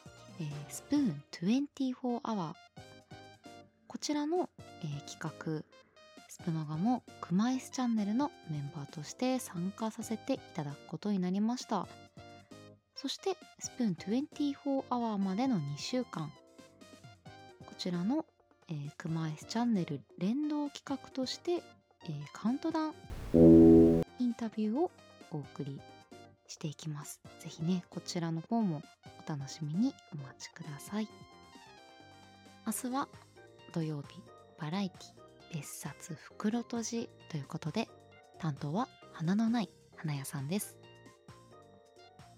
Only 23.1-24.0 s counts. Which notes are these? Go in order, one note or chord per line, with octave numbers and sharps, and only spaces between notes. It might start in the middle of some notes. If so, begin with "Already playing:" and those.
E2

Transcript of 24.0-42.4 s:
インタビューをお送りしていきます。ぜひね、こちらの方もお楽しみにお待ちください。明日は土曜日、バラエティ、別冊袋閉じということで、担当は花のない花屋さんです。